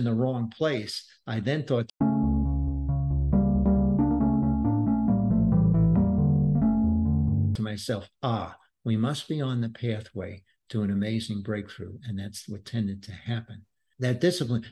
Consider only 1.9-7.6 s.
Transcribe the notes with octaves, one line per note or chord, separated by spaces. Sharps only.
C#3 A3 C#4
C#2
C#3
C#2
C#3
C#2
C#3 G3 A#3
C#2
G3 A#3
C#3
C#2 A#3 D4
A#3
C#3 A3 C#4
C#2 A3 C#4
A2 A#3 D4
A#1 A3 C#4
A2 G3 A#3
A#1 F3 A3
A2 E3 G3
A#1 E3
E2 G3 A#3
D3
F1
A#3
F1 A3 C#4
E2
D3
G2